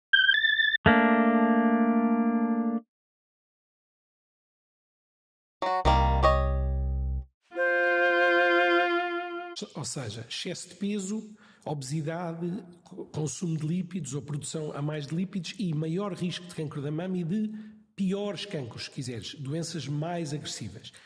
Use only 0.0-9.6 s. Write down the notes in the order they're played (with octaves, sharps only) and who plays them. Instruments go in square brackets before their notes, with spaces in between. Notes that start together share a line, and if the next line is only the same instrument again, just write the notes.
[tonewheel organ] G6
A6
[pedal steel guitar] A3 A#3 D4
[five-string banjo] F#3 F#4
[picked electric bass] C2 [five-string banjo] D#3 G3 A#3
[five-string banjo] G4 C#5 D#5
[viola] F4 [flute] C5